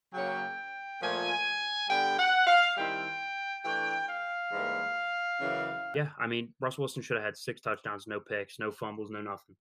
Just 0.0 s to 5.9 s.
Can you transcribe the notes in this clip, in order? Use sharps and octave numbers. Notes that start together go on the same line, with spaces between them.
C#3 F#3 A#3 C#4 G5
A#2 F3 A3 G#5
D3 G3 B3 G5
F#5
F5
D#3 G3 C4 E4 G5
E3 A3 D4 G5
F5
G#2 E3 G3 A#3
F#2 C#3 E3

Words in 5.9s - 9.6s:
Yeah. I mean, Russell Wilson should have had six touchdowns, no picks, no fumbles, no nothing.